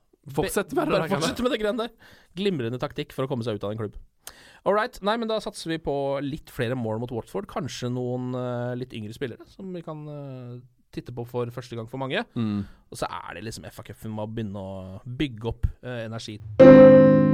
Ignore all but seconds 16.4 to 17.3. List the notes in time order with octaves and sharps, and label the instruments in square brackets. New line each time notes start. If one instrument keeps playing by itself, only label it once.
[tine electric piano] D#3 G#3 D4 F4 C5 [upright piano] C4